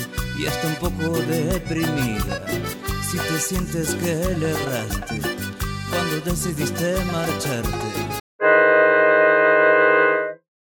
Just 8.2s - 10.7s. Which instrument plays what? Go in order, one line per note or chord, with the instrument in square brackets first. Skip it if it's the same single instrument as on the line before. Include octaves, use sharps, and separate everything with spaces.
[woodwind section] D#3 E3 G#4 B4 C5 D#5